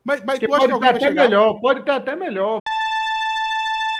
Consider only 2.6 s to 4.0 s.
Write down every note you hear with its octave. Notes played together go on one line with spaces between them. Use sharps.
A5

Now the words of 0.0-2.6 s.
Mas, mas pode estar até chegar? melhor, pode estar até melhor.